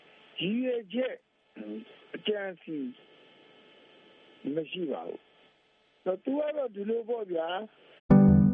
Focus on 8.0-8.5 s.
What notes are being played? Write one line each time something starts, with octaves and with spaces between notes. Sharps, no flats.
D3 G3 B3
E2